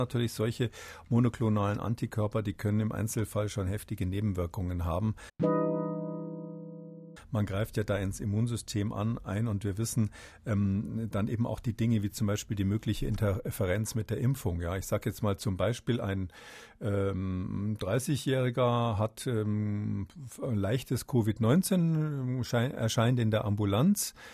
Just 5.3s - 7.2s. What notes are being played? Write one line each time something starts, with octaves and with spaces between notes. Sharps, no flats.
E3 G3 D4 D#4 B4 D#5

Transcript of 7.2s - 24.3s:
Man greift ja da ins Immunsystem an ein und wir wissen ähm, dann eben auch die Dinge wie zum Beispiel die mögliche Interferenz mit der Impfung. Ja, ich sage jetzt mal zum Beispiel ein ähm, 30-Jähriger hat ähm, leichtes Covid-19 erscheint in der Ambulanz,